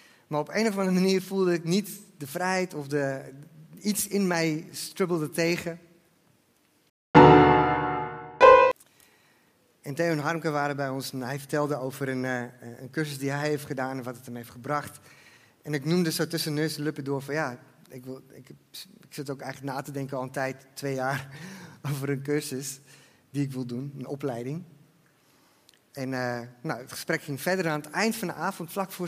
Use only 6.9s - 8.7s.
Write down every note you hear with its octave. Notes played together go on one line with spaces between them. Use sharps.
D#2 B2 D3 A5 A#5
B4 C5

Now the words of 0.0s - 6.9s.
Maar op een of andere manier voelde ik niet de vrijheid of de, iets in mij strubbelde tegen.